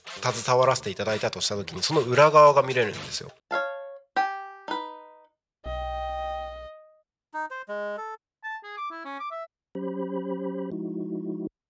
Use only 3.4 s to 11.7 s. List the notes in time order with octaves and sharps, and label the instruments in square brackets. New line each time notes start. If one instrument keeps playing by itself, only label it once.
[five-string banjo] C#5 E5 F5 A5
G4 G5 G#5
D#4 B4
[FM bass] B1 [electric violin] D#5 [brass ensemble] G5
[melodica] D#4
C5
G#3
A4
[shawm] A5
G#4
D6
E4
C#4
D6
E5
[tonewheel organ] F#3 C#4 G4 C5 B5
F3 G#3 D#4 E4 F#4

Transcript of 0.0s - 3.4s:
携わらせていただいたとした時にその裏側が見れるんですよ。